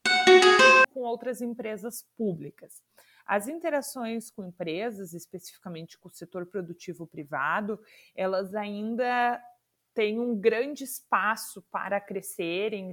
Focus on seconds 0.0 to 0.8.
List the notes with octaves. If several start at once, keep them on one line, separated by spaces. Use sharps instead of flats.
F#5
F#4
G#4
C5